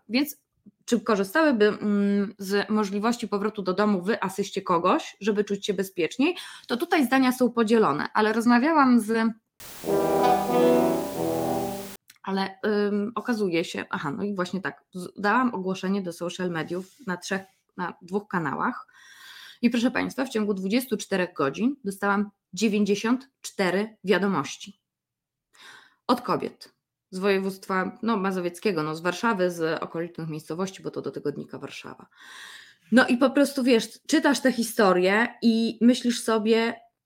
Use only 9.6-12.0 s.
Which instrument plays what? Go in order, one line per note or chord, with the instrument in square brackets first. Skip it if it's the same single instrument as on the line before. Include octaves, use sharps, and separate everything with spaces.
[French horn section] E2 D#3 G3
B3
F#2 E3 G3 B3
E2 B2 G3
B3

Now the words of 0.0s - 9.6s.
Więc czy korzystałyby mm, z możliwości powrotu do domu w asyście kogoś, żeby czuć się bezpieczniej, to tutaj zdania są podzielone, ale rozmawiałam z